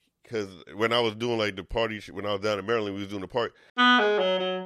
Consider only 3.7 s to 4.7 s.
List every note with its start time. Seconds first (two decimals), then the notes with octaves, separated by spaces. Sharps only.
3.78 B3
3.99 G#3
4.19 F#3
4.39 F#3